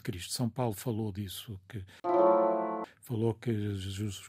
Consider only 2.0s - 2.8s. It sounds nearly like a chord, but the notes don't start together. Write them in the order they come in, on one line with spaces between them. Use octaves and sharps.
F3 E4 F#3 A3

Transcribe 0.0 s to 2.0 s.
Cristo. São Paulo falou disso, que